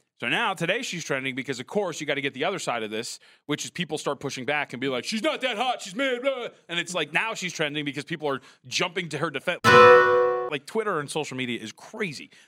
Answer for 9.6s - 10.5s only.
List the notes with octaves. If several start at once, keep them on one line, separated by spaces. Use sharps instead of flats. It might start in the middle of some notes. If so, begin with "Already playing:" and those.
F#4 B4 C5 D5 E5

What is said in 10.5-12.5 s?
Like Twitter and social media is crazy.